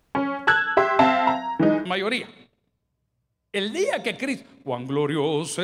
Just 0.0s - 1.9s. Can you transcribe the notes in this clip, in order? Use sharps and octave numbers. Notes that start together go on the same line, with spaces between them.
C#4
A5 E6 F#6 G#6
G4 E5 C6
C4 E5 F5 A5
A#5
E3 G#3 D#4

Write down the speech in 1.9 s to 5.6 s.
mayoría. El día que Cristo, cuán glorioso